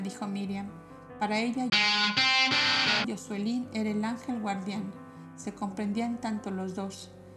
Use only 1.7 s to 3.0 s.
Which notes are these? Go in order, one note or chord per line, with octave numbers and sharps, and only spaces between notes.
G#3
C4
C4 D4
A#2 G#3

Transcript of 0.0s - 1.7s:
dijo Miriam. Para ella